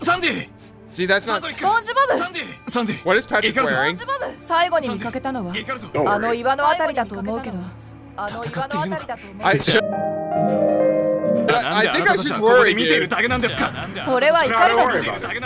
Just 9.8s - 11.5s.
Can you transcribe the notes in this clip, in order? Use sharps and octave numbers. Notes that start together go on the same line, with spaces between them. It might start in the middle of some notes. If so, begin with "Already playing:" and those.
Already playing: G#2 G3 D5 D#5
G5
F5
G#2 D#3 G3 D#5
C5
D5
D#5
C5
C5
A#2 G3 D5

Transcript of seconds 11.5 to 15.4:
think な I should はここ worry で見ている.だけなんですか？どそれはイカル Don't ト worry が about it.